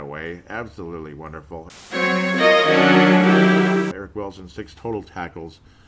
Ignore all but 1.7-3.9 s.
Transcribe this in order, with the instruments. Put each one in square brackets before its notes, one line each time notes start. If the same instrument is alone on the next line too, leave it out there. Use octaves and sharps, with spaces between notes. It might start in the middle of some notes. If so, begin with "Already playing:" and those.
[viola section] F#3 C4 C#5
F4 A#4 C#5 D#5
D#3 F#3 C#4 D4 C#5
D#3 F#3 E4 G4